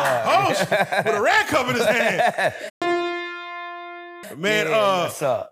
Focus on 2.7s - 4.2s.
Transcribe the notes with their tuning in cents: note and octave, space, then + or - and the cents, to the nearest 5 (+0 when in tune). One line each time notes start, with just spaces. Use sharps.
F4 -10